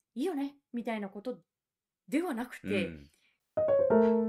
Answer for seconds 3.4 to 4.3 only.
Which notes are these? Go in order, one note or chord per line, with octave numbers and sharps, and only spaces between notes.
D#5
C#5
C5
A3 A#4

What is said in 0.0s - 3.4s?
いいよね。みたいなことではなくうて、ん。